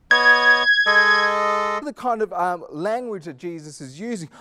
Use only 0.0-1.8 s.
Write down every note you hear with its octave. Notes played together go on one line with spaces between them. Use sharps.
B3 C#5 D#5 G#6
G#3 A4 D#5